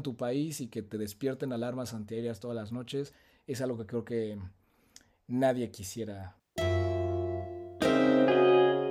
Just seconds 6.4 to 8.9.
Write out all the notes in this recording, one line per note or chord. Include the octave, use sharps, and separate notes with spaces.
F#2 F4 E5
C#3 C4 D#4 A#4 C5 E5
F#4 G#4 D#5